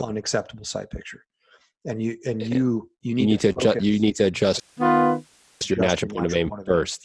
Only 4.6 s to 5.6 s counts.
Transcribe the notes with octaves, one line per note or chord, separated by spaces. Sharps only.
D#3 B3 F4 B4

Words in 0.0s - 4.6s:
unacceptable sight picture. And you and you you need, you need to, to adjust you need to adjust,